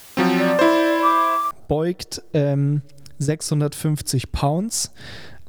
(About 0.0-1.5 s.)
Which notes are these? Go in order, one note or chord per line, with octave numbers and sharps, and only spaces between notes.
F3 F#3 C4
D5
E4 C5
D6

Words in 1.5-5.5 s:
beugt ähm, 650 Pounds,